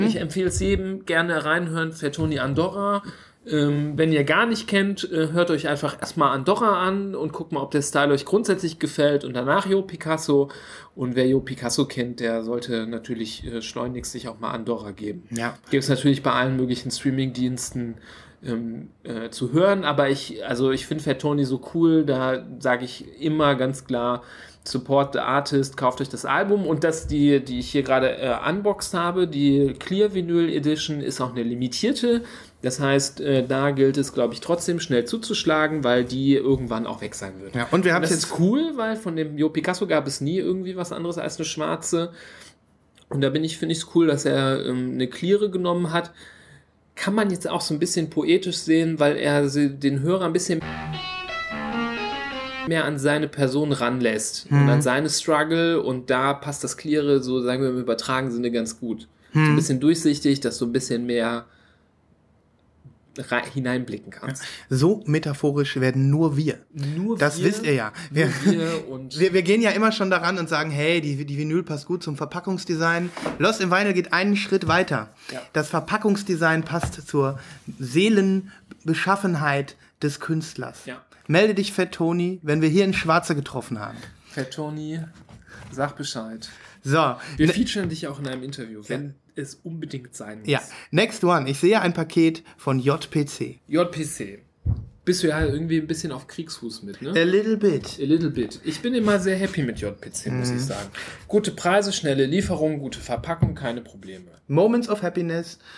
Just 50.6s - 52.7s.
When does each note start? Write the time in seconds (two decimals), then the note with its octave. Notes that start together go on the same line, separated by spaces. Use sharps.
50.61 D#2
50.94 F#4
51.29 E5
51.51 D2
51.72 A#3
51.97 G#4
52.12 C#4
52.32 C4